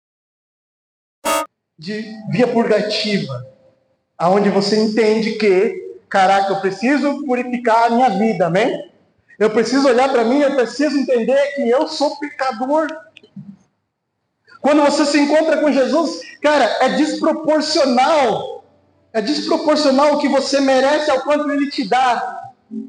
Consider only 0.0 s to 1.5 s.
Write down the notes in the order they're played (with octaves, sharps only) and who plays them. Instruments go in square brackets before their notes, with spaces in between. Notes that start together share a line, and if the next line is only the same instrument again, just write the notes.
[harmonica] D4 C#5 E5 [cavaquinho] D#4 D#5 D#6